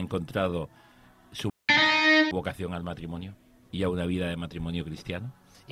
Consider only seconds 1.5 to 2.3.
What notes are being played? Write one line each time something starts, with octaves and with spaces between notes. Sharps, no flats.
D4
D#4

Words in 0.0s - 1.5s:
encontrado su